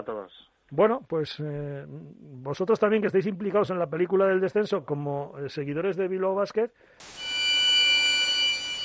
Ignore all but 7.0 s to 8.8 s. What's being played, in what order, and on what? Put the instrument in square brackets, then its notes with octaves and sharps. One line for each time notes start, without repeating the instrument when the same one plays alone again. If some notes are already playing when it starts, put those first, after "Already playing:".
[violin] F#6 D7